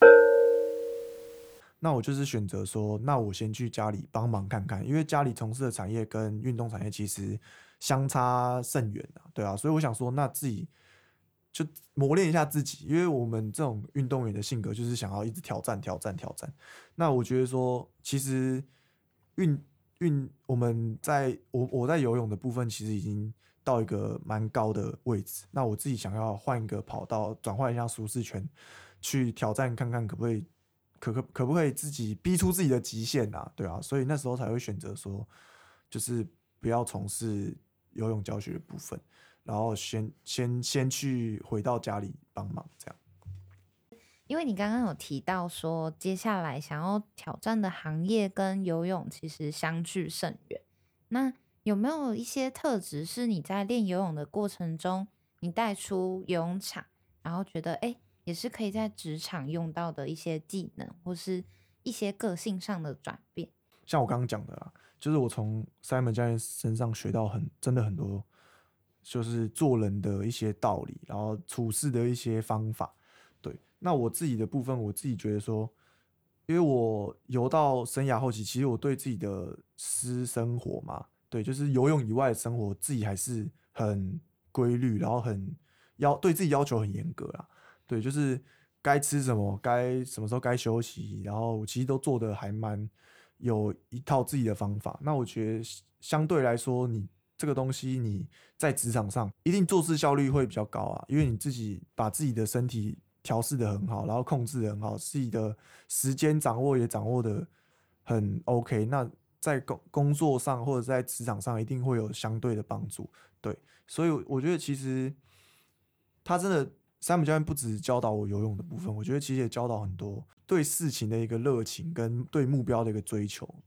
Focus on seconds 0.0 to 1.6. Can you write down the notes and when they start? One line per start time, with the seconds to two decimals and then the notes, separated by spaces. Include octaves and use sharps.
0.02 D#4 A#4 C5 C#5